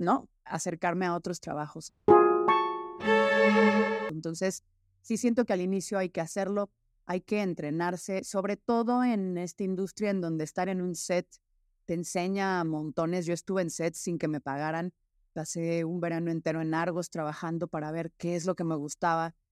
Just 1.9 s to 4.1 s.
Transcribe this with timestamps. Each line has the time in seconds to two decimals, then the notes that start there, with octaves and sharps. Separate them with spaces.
2.08 F4 F#4 G#4
2.48 A5 C#6
3.04 G#3 A4 C#5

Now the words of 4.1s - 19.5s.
Entonces, sí siento que al inicio hay que hacerlo, hay que entrenarse, sobre todo en esta industria en donde estar en un set te enseña montones. Yo estuve en sets sin que me pagaran. Pasé un verano entero en Argos trabajando para ver qué es lo que me gustaba,